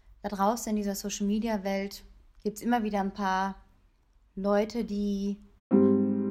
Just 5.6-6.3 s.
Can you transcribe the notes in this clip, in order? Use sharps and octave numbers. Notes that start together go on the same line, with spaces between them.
G#2 G3 C4